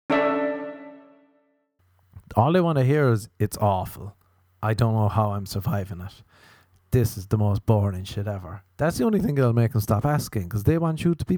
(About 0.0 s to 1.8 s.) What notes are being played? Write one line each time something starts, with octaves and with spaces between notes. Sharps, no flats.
C#4 D4 A4 D5 E5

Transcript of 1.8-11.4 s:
all they want to hear is it's awful. I don't know how I'm surviving it. This is the most boring shit ever. That's the only thing that'll make them stop asking because they want you to be